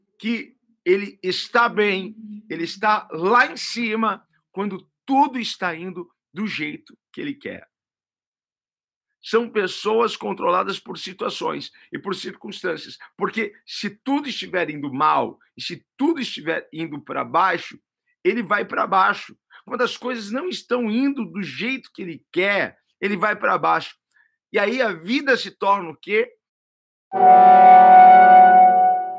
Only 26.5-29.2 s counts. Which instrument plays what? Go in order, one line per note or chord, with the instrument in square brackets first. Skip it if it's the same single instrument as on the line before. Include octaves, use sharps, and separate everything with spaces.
[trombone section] A#2 F#3 G3 [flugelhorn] F#5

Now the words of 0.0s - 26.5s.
Que ele está bem, ele está lá em cima, quando tudo está indo do jeito que ele quer. São pessoas controladas por situações e por circunstâncias. Porque se tudo estiver indo mal, e se tudo estiver indo para baixo, ele vai para baixo. Quando as coisas não estão indo do jeito que ele quer, ele vai para baixo. E aí a vida se torna o quê?